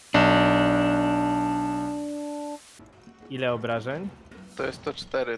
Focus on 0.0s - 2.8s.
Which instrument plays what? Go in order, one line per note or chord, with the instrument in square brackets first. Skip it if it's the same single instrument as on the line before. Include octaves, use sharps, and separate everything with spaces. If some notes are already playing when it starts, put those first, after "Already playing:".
[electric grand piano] B1 [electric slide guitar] D4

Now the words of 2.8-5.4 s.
Ile obrażeń? To jest to 4